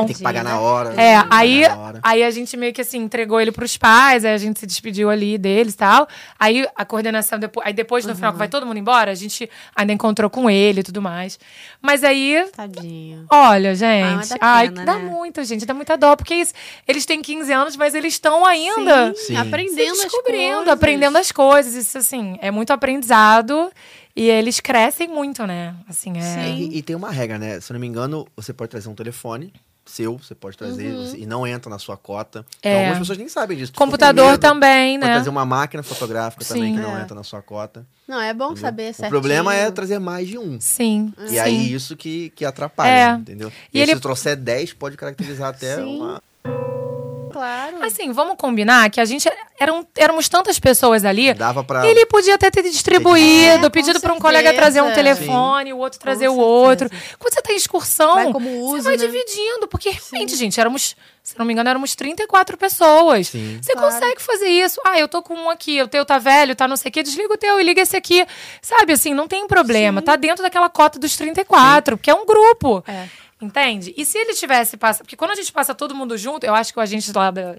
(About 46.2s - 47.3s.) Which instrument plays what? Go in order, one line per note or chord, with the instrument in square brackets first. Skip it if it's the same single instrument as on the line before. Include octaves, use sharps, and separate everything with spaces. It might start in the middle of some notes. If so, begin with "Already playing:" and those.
[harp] A#2 C#3 B3 C4 A6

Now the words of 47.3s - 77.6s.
claro. Assim, vamos combinar que a gente eram, éramos tantas pessoas ali. Dava pra... Ele podia até ter distribuído, É, com pedido para um colega trazer um telefone, o outro trazer o certeza. outro. Quando você tá em excursão, Vai como você uso, vai né? dividindo, porque realmente, gente, éramos, se não me engano, éramos 34 pessoas. Sim. Você Claro. consegue fazer isso. Ah, eu tô com um aqui, o teu tá velho, tá não sei o quê, desliga o teu e liga esse aqui. Sabe, assim, não tem problema. Tá dentro daquela cota dos 34, porque é um grupo. É. Entende? E se ele tivesse passado. Porque quando a gente passa todo mundo junto, eu acho que o agente lá da